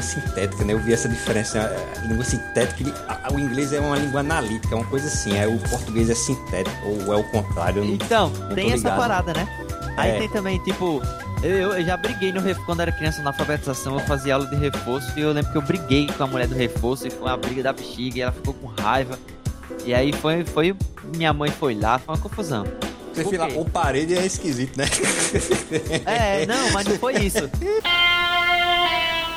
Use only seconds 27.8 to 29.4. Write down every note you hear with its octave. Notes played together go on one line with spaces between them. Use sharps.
F4
E4